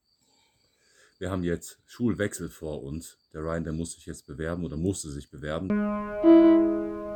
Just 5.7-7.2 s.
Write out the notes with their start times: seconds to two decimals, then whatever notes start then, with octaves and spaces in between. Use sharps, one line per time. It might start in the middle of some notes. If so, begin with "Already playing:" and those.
Already playing: G#3
6.24 E4